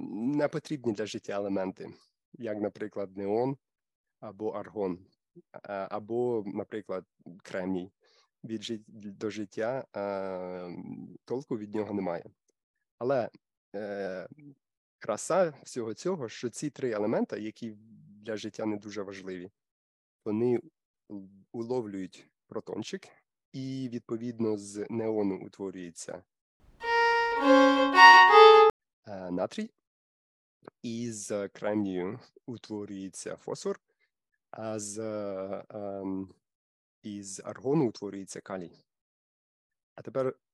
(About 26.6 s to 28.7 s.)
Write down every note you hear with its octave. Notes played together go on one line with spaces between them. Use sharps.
A#4
C#4 C5
F#4 A#5
G#4 A4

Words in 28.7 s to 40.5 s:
е, натрій, і з кремнію утворюється фосфор, а з е, із аргону утворюється калій. А тепер